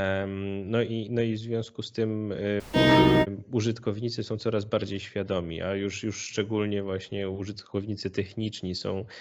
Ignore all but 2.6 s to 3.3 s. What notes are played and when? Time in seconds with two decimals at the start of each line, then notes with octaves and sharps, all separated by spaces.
2.74 C2 D#4
2.97 F#3